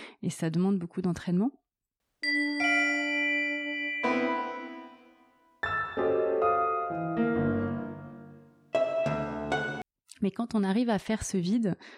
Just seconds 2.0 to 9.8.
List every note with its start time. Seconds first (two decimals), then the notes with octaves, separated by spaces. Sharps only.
2.23 D4 B6
2.60 F5 D7 F#7
4.03 B3 C4 E4
5.63 E6 A6
5.97 C#4 F#4 G4 A4 C5 D#5
6.42 F5 D#6
6.90 E3
7.17 A#3
7.35 G1
8.75 E5
9.06 D2
9.52 F#5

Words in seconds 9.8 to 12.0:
Mais quand on arrive à faire ce vide,